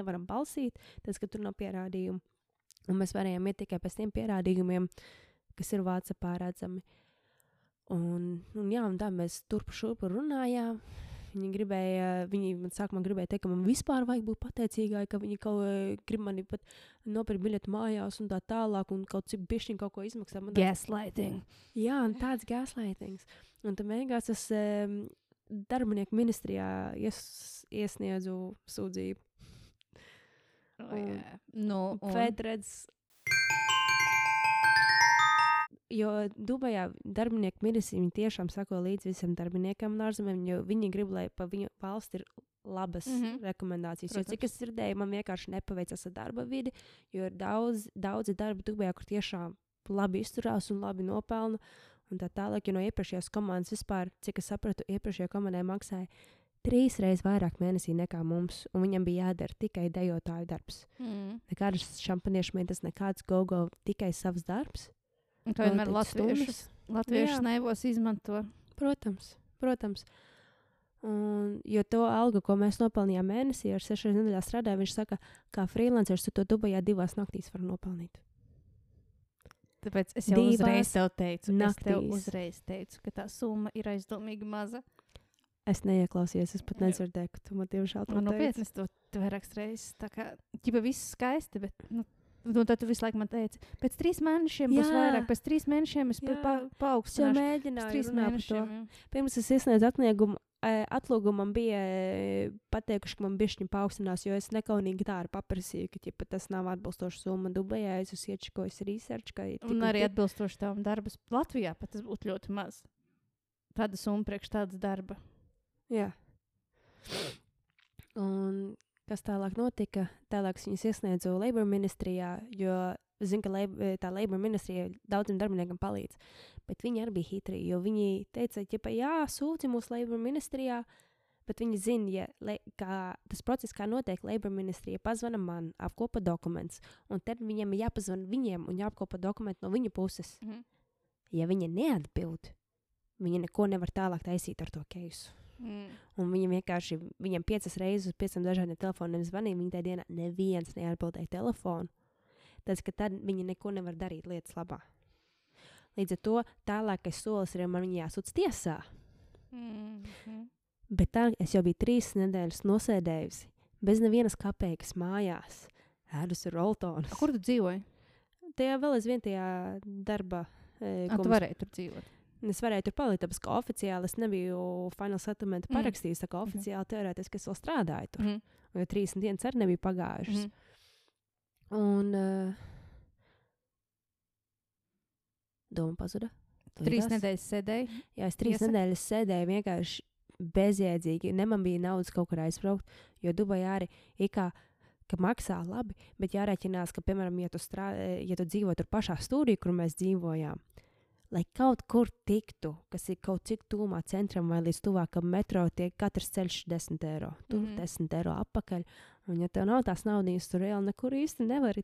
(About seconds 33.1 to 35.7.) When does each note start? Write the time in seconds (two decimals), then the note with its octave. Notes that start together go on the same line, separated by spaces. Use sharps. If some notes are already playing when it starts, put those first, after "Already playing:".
33.27 C7
33.31 G6 D7
33.50 A5 D#7
33.69 C6 F7
33.88 G6 D7
34.00 C7
34.07 A5
34.12 D7
34.26 A5
34.44 A5
34.63 A5 G6
34.76 A6
34.82 G6
34.89 A#6
35.01 A#5 C7
35.19 D#6
35.39 A#5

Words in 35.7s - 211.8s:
Jo Dubajā darbinieku ministrija tiešām sako līdzi visam darbiniekam un ārzemēm, jo viņi grib, lai pa viņu valsti ir labas mm -hmm. rekomendācijas. Protams. Jo cik es dzirdēju, man vienkārši nepaveicās ar darba vidi, jo ir daudz, daudzi darbi Dubajā, kur tiešām labi izturās un labi nopelna. Un tā tālāk, jo no iepriekšējās komandas vispār, cik es sapratu, iepriekšējā komandai maksāja trīs reizes vairāk mēnesī nekā mums, un viņam bija jādara tikai dejotāju darbs. Mm. Nekādas šampaniešu meitas, nekāds go-go, tikai savs darbs. Un to vienmēr latviešus, latviešus neivos izmanto. Protams, protams. Un, jo to algu, ko mēs nopelnījām mēnesī, ar sešas nedēļas strādāju, viņš saka, ka freelanceris to Dubajā divās naktīs var nopelnīt. Tāpēc es jau divās uzreiz tev teicu, naktīs. es tev uzreiz teicu, ka tā summa ir aizdomīgi maza. Es neieklausījos, es pat nedzirdēju, ka tu man tiešām tādu nopietni to vairāk reizes. Tā kā ģipa viss skaisti, bet nu, Nu, tad tu visu laiku man teici, pēc trīs mēnešiem jā. būs vairāk, pēc trīs mēnešiem es pa, paaugstināšu. Es mēģināju trīs mēnešiem. Pirms es iesniedzu atniegumu, atlūgumam bija pateikuši, ka man bišķiņa paaugstinās, jo es nekaunīgi tā arī paprasīju, ka ja tas nav atbilstoši summa Dubajā, es esmu iečikojis research. Un arī tik... atbilstoši tavam darbam Latvijā pat tas būtu ļoti maz. Tāda summa priekš tādas darba. Jā. Un kas tālāk notika? Tālāk viņas iesniedzu Labour ministrijā, jo zinu, ka lab, tā Labour ministrija daudziem darbiniekiem palīdz, bet viņi arī bija hitri, jo viņi teica, ka, jā, sūdzi mūsu Labour ministrijā, bet viņi zina, ja, le, kā tas process, kā notiek Labour ministrija, pazvana man, apkopa dokumentus, un tad viņiem ir jāpazvana viņiem un jāapkopa dokumenti no viņu puses. Mm -hmm. ja viņa neatbild, viņa neko nevar tālāk taisīt ar to keisu. Mm. Un viņa vienkārši, viņam piecas reizes uz pieciem dažādiem telefoniem zvanīja. Viņa tajā dienā neviens neatbildēja telefonu. Tas, ka tad viņa neko nevar darīt lietas labā. Līdz ar to tālākais solis ir, man viņa jāsūdz tiesā. Mm. Mm. Bet tā es jau biju trīs nedēļas nosēdējusi, bez nevienas kapeikas mājās, ēdus ar roltonu. Kur tu dzīvoji? Tajā vēl aizvien tajā darba. E, ko tu mums- varēji tur dzīvot. Es varēju tur palikt, tāpēc ka oficiāli es nebiju final settlement Mm. parakstījis. Kā oficiāli teorētiski es vēl strādāju tur. Mm. Jo 30 dienas arī nebija pagājušas. Mm. Un uh, doma pazuda. Trīs nedēļas sēdēji. Jā, es trīs Iesaka? nedēļas sēdēju vienkārši bezjēdzīgi. Ne man bija naudas kaut kur aizbraukt, jo Dubajā arī ir kā. Ka maksā labi, bet jārēķinās, ka, piemēram, ja tu, strā, ja tu dzīvo tur pašā stūrī, kur mēs dzīvojām, lai kaut kur tiktu, kas ir kaut cik tūmā centram vai līdz tuvākam metro, tiek katrs ceļš 10 eiro. Tur mm. 10 eiro atpakaļ. Un, ja tev nav tās naudas, tur reāli nekur īsti nevari